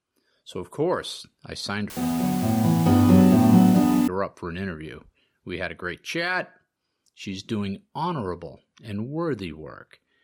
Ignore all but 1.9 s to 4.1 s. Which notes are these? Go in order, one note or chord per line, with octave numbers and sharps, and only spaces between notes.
E2 B3
D3 F#3
A2
E3
G2 B3 D4
F#3
A2
F#3
E2 B3 D4